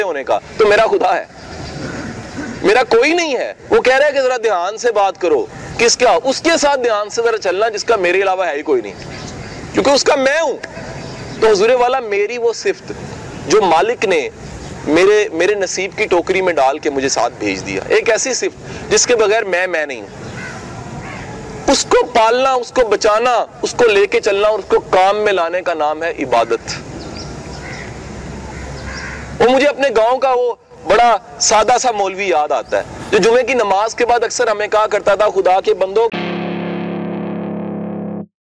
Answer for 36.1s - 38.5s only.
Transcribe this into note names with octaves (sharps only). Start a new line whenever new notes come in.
G#2 F3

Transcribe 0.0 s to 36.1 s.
ہونے کا، تو میرا خدا ہے۔ میرا کوئی نہیں ہے۔ وہ کہہ رہا ہے کہ ذرا دھیان سے بات کرو۔ کس کا؟ اس کے ساتھ دھیان سے ذرا چلنا، جس کا میرے علاوہ ہے ہی کوئی نہیں۔ کیونکہ اس کا میں ہوں۔ تو حضور والا، میری وہ صفت جو مالک نے میرے میرے نصیب کی ٹوکری میں ڈال کے مجھے ساتھ بھیج دیا۔ ایک ایسی صفت جس کے بغیر میں میں نہیں ہوں۔ اس کو پالنا، اس کو بچانا، اس کو لے کے چلنا اور اس کو کام میں لانے کا نام ہے عبادت۔ وہ مجھے اپنے گاؤں کا وہ بڑا سادہ سا مولوی یاد آتا ہے۔ جو جمعے کی نماز کے بعد اکثر ہمیں کہا کرتا تھا، خدا کے بندوں